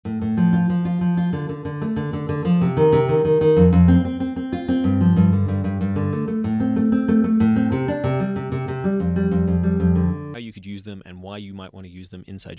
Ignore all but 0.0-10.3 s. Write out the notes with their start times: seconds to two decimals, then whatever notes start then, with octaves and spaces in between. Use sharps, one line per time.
0.05 A2
0.21 A2
0.37 F3
0.53 F4
0.70 F3
0.85 F4
1.01 F3
1.17 F4
1.33 D3
1.49 D3
1.65 D3
1.82 A3
1.96 D3
2.13 D3
2.29 D3
2.45 F3
2.61 C3
2.77 D#3
2.93 C3
3.09 D#3
3.25 D#3
3.41 D#3
3.57 F2
3.73 F2
3.88 C4
4.05 C4
4.20 C4
4.36 C4
4.52 F4
4.68 C4
4.84 G2
5.01 F3
5.16 G2
5.32 D3
5.48 G2
5.64 G2
5.81 G2
5.96 D3
6.13 A3
6.28 A3
6.44 A2
6.60 C4
6.76 A3
6.92 C4
7.08 A3
7.24 A3
7.40 A2
7.56 C4
7.72 C3
7.88 D4
8.04 C3
8.20 G3
8.36 C3
8.52 C3
8.68 C3
8.84 G3
9.00 F2
9.16 G3
9.32 F2
9.48 F2
9.63 G3
9.80 F2
9.95 D3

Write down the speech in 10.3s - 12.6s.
you could use them, and why you might want to use them inside